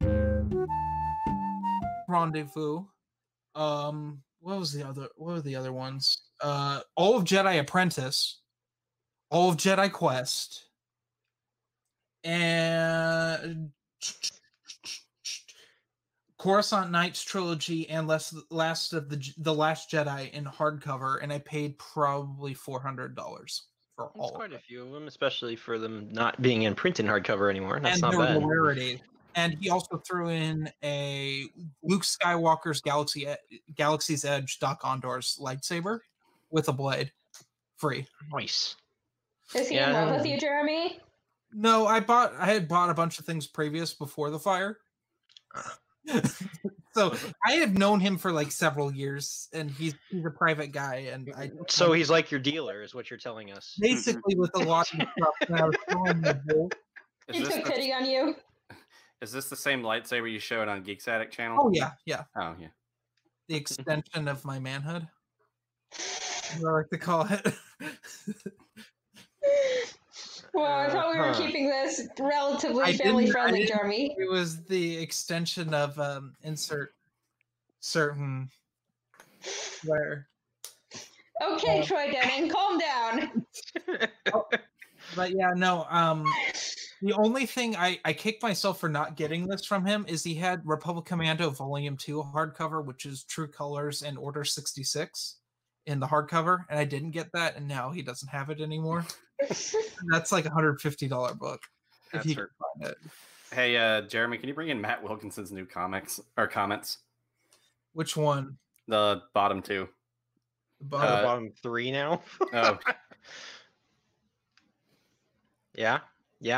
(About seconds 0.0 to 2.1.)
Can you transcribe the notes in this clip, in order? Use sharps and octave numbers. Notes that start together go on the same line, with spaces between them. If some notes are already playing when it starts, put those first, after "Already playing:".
D#2 G#2 C5
D#2 F#4
A5
G3 D4
A#5
B3 F5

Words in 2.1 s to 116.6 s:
Rendezvous. Um, what was the other? What were the other ones? Uh, all of Jedi Apprentice, all of Jedi Quest, and Coruscant Knights trilogy and last last of the the Last Jedi in hardcover, and I paid probably four hundred dollars for That's all. quite a few of them, especially for them not being in print in hardcover anymore. That's and not bad. rarity. And he also threw in a Luke Skywalker's Galaxy Galaxy's Edge Dok-Ondar's lightsaber with a blade, free. Nice. Is he Yeah, in love with you, Jeremy? No, I bought I had bought a bunch of things previous before the fire. so I have known him for like several years, and he's he's a private guy, and I So he's like your dealer, is what you're telling us. basically with a lot of stuff. And I was throwing the bull. He took the, pity on you. Is this the same lightsaber you showed on Geeks Addict channel? Oh yeah, yeah. Oh yeah. The extension of my manhood. As I like to call it. Well, I thought we were Uh-huh. keeping this relatively I family friendly, Jeremy. it was the extension of um insert certain where Okay, Uh, Troy Denning, calm down. but yeah no um the only thing I, I kicked myself for not getting this from him is he had Republic Commando Volume 2 hardcover, which is True Colors and Order 66 in the hardcover, and I didn't get that, and now he doesn't have it anymore. That's like a $150 book. If That's you hurt. can find it. Hey, uh, Jeremy, can you bring in Matt Wilkinson's new comics or comments? Which one? The bottom two. The Uh, bottom. bottom three now. Oh, Yeah, yeah,